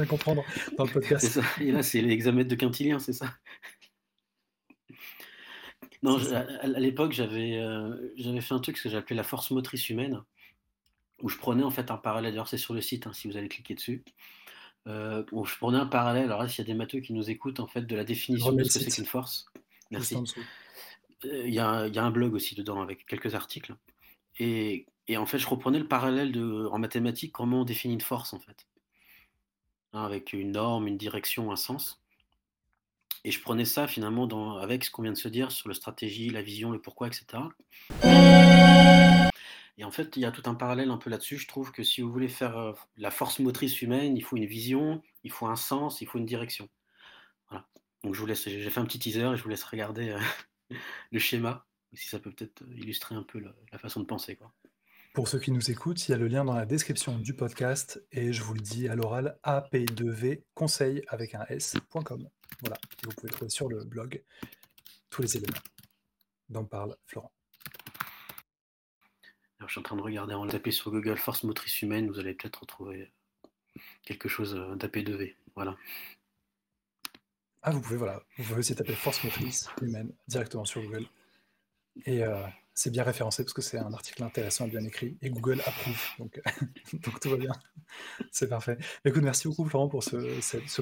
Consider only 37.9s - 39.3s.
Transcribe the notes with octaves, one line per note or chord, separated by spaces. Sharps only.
F3 B3 C#4 D5 F#5 G6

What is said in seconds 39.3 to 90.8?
Et en fait, il y a tout un parallèle un peu là-dessus. Je trouve que si vous voulez faire euh, la force motrice humaine, il faut une vision, il faut un sens, il faut une direction. Voilà. Donc je vous laisse, j'ai fait un petit teaser et je vous laisse regarder euh, le schéma, si ça peut peut-être illustrer un peu la, façon de penser. Quoi. Pour ceux qui nous écoutent, il y a le lien dans la description du podcast et je vous le dis à l'oral ap2v conseil avec un s.com. Voilà, vous pouvez trouver sur le blog tous les éléments dont parle Florent. Alors, je suis en train de regarder, en taper sur Google force motrice humaine, vous allez peut-être retrouver quelque chose d'AP2V. Voilà. Ah, vous pouvez, voilà, vous pouvez aussi taper force motrice humaine directement sur Google. Et euh, c'est bien référencé parce que c'est un article intéressant et bien écrit. Et Google approuve, donc, donc tout va bien. c'est parfait. Écoute, merci beaucoup Florent pour ce,